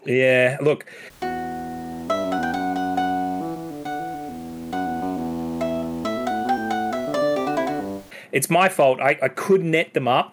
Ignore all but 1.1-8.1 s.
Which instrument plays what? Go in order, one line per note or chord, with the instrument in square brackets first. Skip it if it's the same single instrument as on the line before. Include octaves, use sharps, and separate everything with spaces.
[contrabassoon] E2 [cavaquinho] F#4
[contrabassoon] G2 [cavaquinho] E5
[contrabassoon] F#2
[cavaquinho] F#5
[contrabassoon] E2 [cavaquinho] G5
[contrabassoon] F#2 [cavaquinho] F#5
[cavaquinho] F#5
F#5
[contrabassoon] E3
E3
D3
[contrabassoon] D3 [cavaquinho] F#5
[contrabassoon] E3
D3
E2
[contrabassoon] F#2 [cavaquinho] F#5
[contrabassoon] E2
F#2
E2
[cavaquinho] E5
[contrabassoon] A2 [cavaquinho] E5
[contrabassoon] B2
[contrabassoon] A2 [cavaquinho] F#5
[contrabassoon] B2 [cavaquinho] G5
[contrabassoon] A2
[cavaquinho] F#5
[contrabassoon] B2 [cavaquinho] E5
[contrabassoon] D3
[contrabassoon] C3 [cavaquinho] D5
[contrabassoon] D3
[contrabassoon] C3 [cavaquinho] G4
[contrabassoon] D3 [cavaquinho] F#4
[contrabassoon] C3 [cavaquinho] E4
[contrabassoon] D3 [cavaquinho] F#4
[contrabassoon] G2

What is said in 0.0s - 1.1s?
Yeah. Look